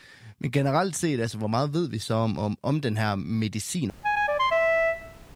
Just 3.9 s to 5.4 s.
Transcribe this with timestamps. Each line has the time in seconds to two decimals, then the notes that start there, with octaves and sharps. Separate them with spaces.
4.05 G#5
4.16 G#5
4.28 D5
4.40 C6
4.51 E5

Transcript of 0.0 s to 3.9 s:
Men generelt set, altså, hvor meget ved vi så om, om, om den her medicin,